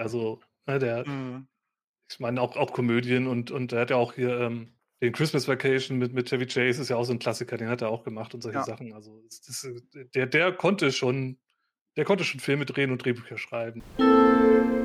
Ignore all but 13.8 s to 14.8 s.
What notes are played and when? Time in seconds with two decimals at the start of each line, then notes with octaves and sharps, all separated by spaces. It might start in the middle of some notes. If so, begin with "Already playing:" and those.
13.99 A#3 C4 E4 A4 A#4 C5